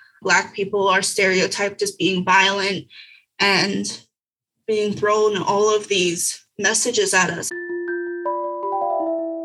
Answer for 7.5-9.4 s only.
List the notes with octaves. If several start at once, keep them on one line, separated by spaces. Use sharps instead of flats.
F4 A6
F4
F4 G6
F4
D5 B5
D5
G4 B5
G5
D5 F5
E5
E4
E5
E4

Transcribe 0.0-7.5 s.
Black people are stereotyped as being violent and being thrown all of these messages at us.